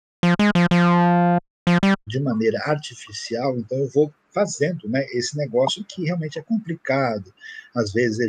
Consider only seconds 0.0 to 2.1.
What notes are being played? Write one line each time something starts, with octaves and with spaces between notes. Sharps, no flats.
F3
G#3
F3
F3
F3
G3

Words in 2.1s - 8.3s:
de maneira artificial, então eu vou fazendo né, esse negócio que realmente é complicado. Às vezes é